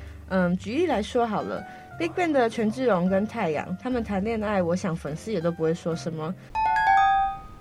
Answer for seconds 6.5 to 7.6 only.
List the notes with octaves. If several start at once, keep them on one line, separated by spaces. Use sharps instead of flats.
A5
F#5
G#6
G5
D#6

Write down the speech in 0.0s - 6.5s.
嗯，举例来说好了，BigBang 的权志龙跟太阳，他们谈恋爱，我想粉丝也都不会说什么，